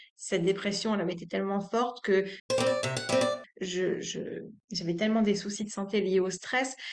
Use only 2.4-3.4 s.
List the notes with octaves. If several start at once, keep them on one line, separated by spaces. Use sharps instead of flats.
C5
G3 C4
D5
C3 E5
F#5
G3 C4 E5
D5